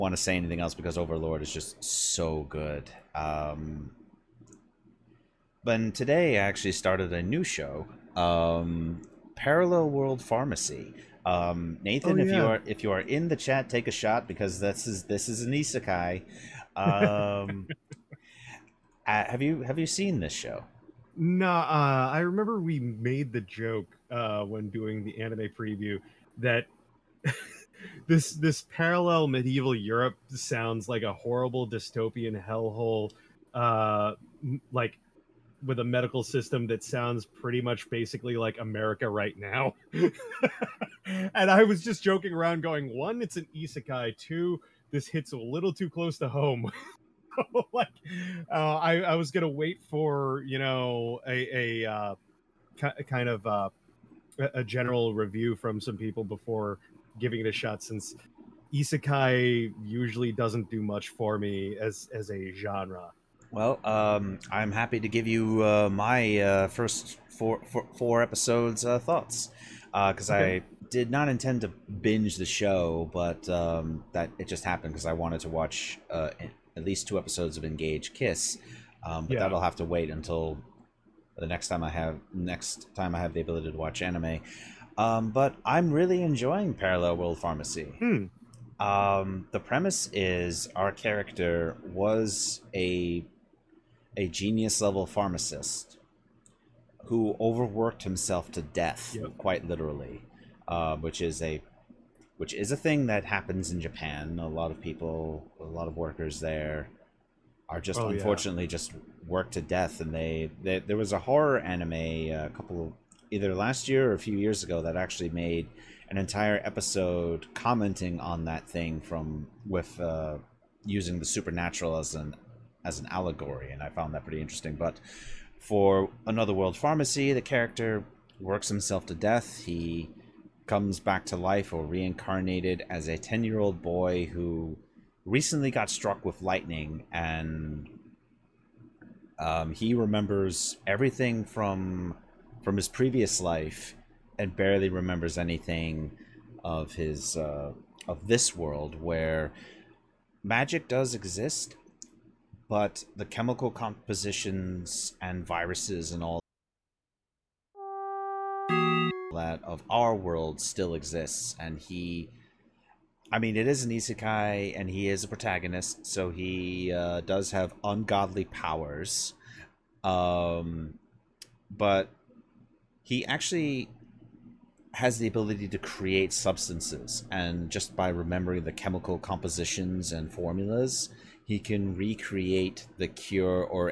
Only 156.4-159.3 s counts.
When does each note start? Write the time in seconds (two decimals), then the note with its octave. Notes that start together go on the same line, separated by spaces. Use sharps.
157.77 G4
158.69 E3 A#3 F#4 D#6 G#6 C7